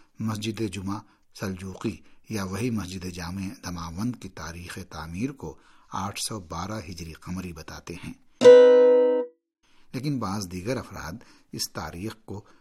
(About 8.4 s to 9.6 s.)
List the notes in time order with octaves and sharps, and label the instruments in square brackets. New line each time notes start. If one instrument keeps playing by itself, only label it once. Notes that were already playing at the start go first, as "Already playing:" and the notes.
[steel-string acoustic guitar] C4 D#4 B4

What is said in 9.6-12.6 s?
لیکن بعض دیگر افراد اس تاریخ کو